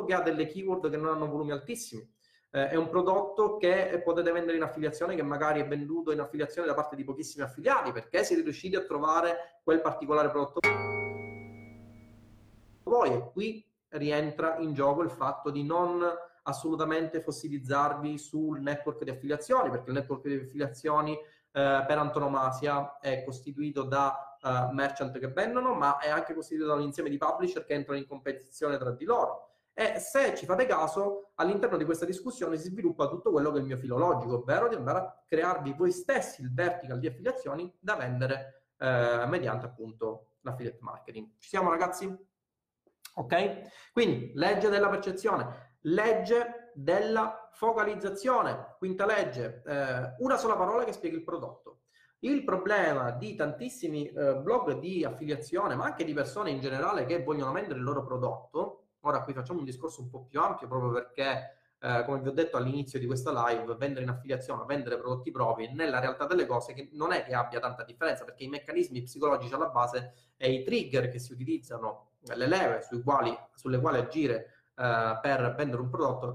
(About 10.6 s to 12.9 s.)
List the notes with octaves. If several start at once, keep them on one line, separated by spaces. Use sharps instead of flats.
G#2 A#3 G4 G#4 A#4 C#7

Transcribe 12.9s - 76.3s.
voi. E qui rientra in gioco il fatto di non assolutamente fossilizzarvi sul network di affiliazioni, perché il network di affiliazioni eh, per antonomasia è costituito da uh, merchant che vendono, ma è anche costituito da un insieme di publisher che entrano in competizione tra di loro. E se ci fate caso, all'interno di questa discussione si sviluppa tutto quello che è il mio filologico, ovvero di andare a crearvi voi stessi il vertical di affiliazioni da vendere eh, mediante appunto l'affiliate marketing. Ci siamo ragazzi? Ok? Quindi legge della percezione, legge della focalizzazione, quinta legge, eh, una sola parola che spiega il prodotto. Il problema di tantissimi eh, blog di affiliazione, ma anche di persone in generale che vogliono vendere il loro prodotto, ora qui facciamo un discorso un po' più ampio proprio perché, eh, come vi ho detto all'inizio di questa live, vendere in affiliazione, vendere prodotti propri, nella realtà delle cose che non è che abbia tanta differenza, perché i meccanismi psicologici alla base e i trigger che si utilizzano, le leve quali, sulle quali agire eh, per vendere un prodotto,